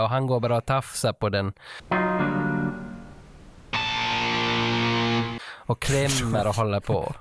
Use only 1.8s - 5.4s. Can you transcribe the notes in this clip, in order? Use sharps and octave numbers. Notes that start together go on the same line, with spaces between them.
F#3 D#4 F4
D3 F#3 G3 A#3 D4
A#2 A5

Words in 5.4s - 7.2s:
och klämmer och håller på.